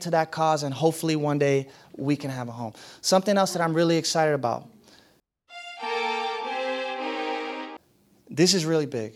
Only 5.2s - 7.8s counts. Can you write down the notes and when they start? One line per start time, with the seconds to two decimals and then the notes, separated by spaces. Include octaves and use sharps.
5.50 F5
5.81 A#3 A4 A#4 G5 A5 D6
6.45 C4 G4 C5 G#5
6.99 C4 D#4 G4 G#4 A#4 C#5